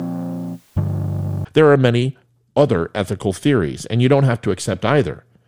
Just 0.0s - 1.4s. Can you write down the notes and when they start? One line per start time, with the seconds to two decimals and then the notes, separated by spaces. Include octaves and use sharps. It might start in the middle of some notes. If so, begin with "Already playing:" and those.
Already playing: A#2 F3 C4
0.76 G2 D3 F3 G#3